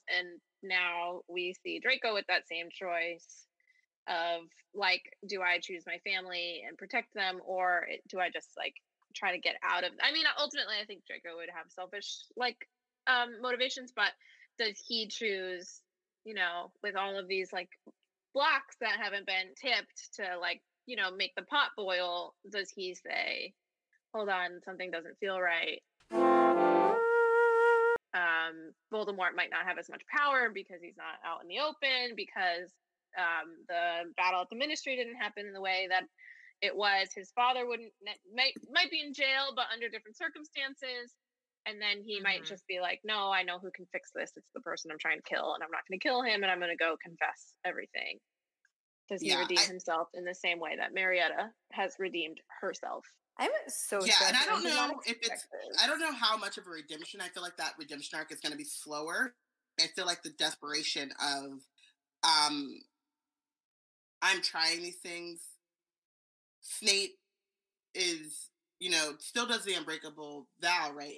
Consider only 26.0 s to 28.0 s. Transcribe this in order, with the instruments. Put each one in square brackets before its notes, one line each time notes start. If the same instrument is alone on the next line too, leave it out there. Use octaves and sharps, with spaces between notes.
[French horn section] E3 A3 C4 [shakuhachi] F4
[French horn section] G2 F3 A3 D4 G4
[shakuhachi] A#4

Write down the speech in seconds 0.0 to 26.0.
And now we see Draco with that same choice of like, do I choose my family and protect them, or eh, do I just like try to get out of? I mean, ultimately, I think Draco would have selfish like um, motivations, but does he choose, you know, with all of these like blocks that haven't been tipped to like, you know, make the pot boil? Does he say, hold on, something doesn't feel right?